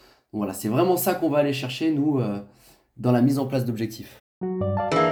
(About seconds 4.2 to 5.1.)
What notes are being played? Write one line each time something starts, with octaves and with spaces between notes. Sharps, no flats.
F#3 F#4
G2 D5
D5 F5 A5
E3 A#3 D4 G#4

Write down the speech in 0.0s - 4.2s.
voilà, c'est vraiment ça qu'on va aller chercher, nous, euh, dans la mise en place d'objectifs.